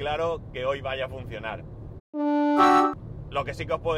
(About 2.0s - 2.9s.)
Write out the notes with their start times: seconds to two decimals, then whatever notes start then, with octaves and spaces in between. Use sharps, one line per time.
2.15 D4
2.58 F#4 G4 E6